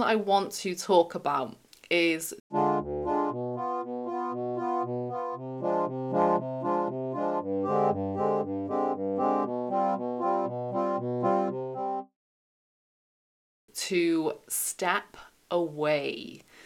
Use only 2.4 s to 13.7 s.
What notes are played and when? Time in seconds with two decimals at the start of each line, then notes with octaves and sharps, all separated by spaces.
2.53 D3 G#3 D4 F4
2.79 D2
3.05 D3 G#3 D4 F4
3.30 B2
3.55 B3 F4
3.81 B2
4.06 F4
4.11 B3
4.32 B2
4.57 B3 F4
4.83 B2
5.09 B3 F4
5.34 C3
5.60 F3 G#3 D4 F4
5.86 C3
6.11 F3 G#3 D4 F4
6.37 C3
6.62 F3 G#3 D4 F4
6.87 C3
7.13 F3 G#3 D4 F4
7.39 G2
7.64 D3 G#3 C4 G4
7.89 G2
8.15 D3 G#3 C4 G4
8.41 G2
8.67 D3 G#3 C4 G4
8.93 G2
9.17 D3 G#3 C4 G4
9.43 B2
9.69 G3 C4 F4
9.95 B2
10.19 G3 C4 F4
10.45 B2
10.71 G3 C4 F4
10.97 B2
11.22 G3 C4 F4
11.48 C3
11.74 G3 C4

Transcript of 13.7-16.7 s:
to step away.